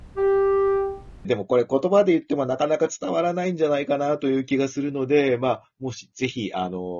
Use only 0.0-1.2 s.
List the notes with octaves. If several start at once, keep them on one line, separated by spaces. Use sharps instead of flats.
G4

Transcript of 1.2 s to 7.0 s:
でもこれ言葉で言ってもなかなか伝わらないんじゃないかなという気がするので、まあ、もしぜひ、あの、